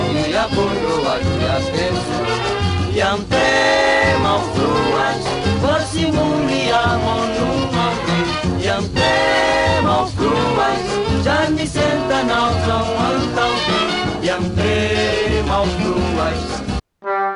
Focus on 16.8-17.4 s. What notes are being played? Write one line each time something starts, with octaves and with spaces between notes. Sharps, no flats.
G3